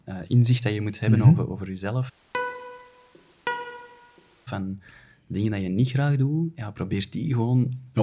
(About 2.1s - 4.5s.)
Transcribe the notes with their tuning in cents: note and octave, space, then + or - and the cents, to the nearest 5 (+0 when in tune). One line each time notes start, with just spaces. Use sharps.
B4 +5
B4 -45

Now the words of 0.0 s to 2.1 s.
eh, inzicht dat je moet hebben Mhm. over, over jezelf.